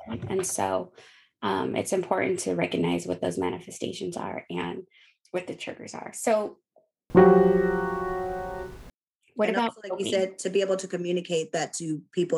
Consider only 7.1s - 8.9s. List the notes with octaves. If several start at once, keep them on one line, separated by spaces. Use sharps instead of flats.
F3 F#3 F#4 G4